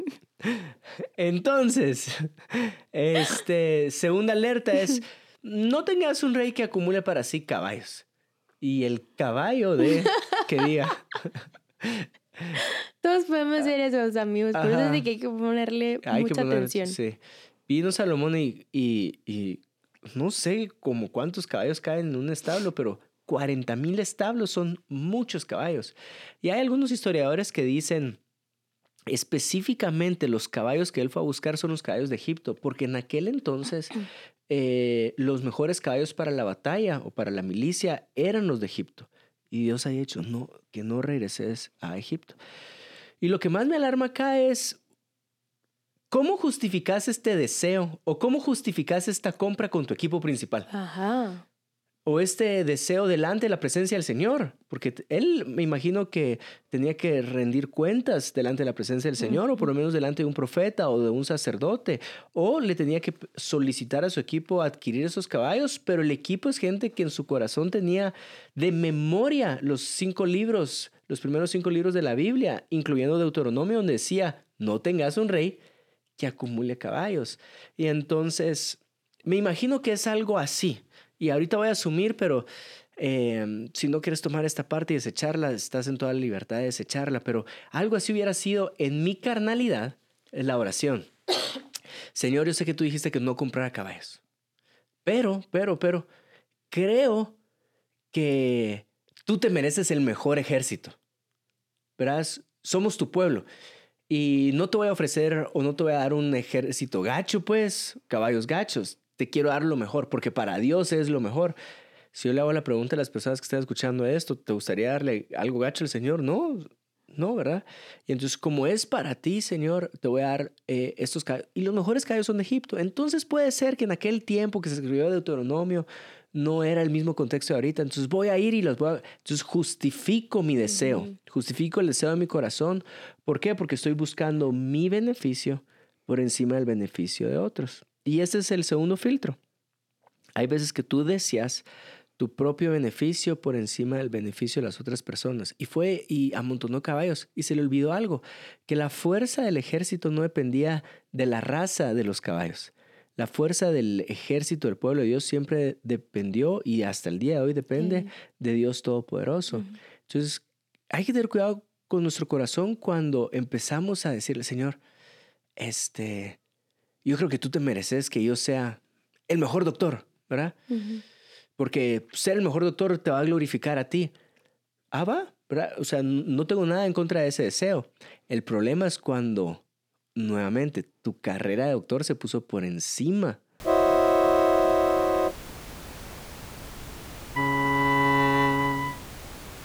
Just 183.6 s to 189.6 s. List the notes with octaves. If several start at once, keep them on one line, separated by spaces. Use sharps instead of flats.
E4 F#4 C5 C#5 D#5 E5
C#3 B5